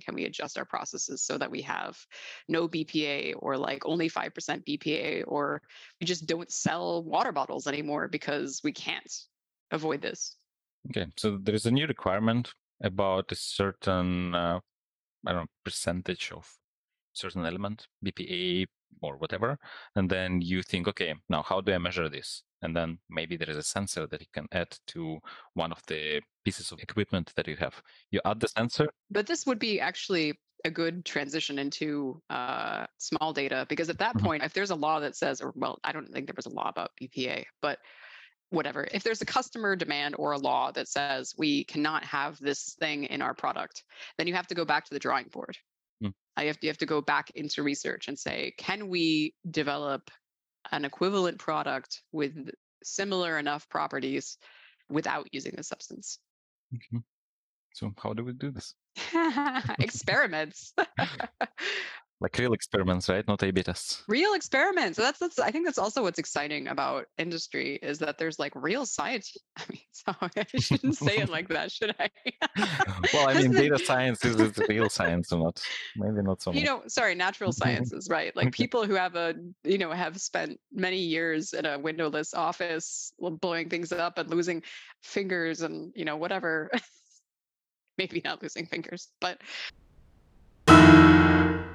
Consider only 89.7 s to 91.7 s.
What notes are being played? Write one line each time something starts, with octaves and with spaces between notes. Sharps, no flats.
F1 D#2 D#3 E4 E6